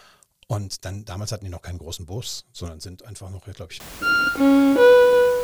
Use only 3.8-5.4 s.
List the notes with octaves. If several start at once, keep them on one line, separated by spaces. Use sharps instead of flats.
F6
C#4
B4